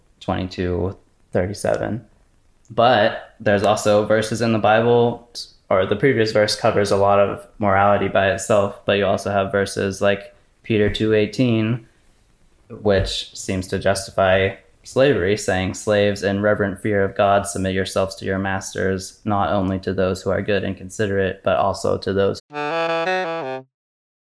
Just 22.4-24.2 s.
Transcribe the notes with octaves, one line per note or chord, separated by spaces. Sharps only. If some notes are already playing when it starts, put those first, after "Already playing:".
D3
E3
E3
F#3
E3
C3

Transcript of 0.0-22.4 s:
22 37. But there's also verses in the Bible, or the previous verse covers a lot of morality by itself, but you also have verses like Peter 2:18 which seems to justify slavery, saying, Slaves, in reverent fear of God, submit yourselves to your masters, not only to those who are good and considerate, but also to those